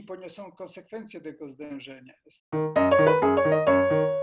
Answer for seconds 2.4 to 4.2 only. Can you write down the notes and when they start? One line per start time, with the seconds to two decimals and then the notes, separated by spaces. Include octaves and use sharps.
2.52 D#3
2.76 F#2 D#5
2.91 C#5
2.98 D#3
3.07 B4
3.22 F#2 G#4
3.37 C#5
3.45 D#3
3.52 D#5
3.67 F#2 C#5
3.90 D#3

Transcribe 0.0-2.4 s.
poniosą konsekwencje tego zderzenia,